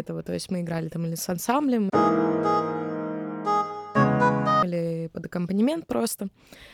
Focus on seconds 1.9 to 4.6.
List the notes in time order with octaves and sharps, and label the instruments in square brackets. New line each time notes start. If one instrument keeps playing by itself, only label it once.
[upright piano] G#2 E3 A#3 E4 [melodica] G#4
[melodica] G#4
G#4
[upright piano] E2 C#3 G#3 [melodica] C#5
[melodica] B4
D#5